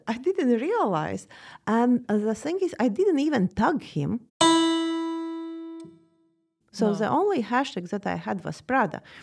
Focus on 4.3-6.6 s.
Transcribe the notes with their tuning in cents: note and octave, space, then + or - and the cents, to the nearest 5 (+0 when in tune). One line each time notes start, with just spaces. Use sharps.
E4 -5 B5 +0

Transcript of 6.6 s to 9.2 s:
So No. the only hashtag that I had was Prada.